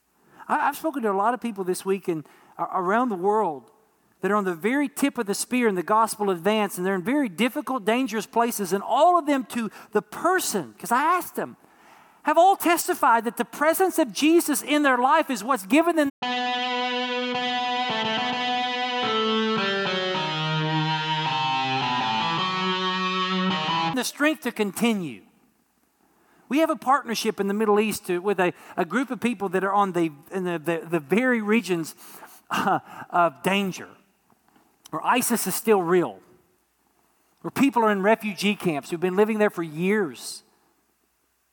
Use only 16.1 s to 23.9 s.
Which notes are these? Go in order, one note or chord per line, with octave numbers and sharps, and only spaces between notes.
B3
B3
A3
A3
B3
B3
A3
G3
F#3
D#3
C3
B2
A2
E3
F#3
D#3
E3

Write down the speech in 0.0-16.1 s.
I, have spoken to a lot of people this week and around the world that are on the very tip of the spear in the gospel advance, and they're in very difficult, dangerous places, and all of them to the person, because I asked them, have all testified that the presence of Jesus in their life is what's given them